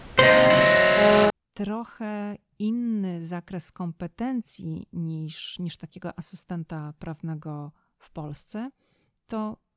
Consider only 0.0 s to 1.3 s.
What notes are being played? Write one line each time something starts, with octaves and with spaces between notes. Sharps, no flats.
D#2 C3 C5 D#5
F#3 E4
G#3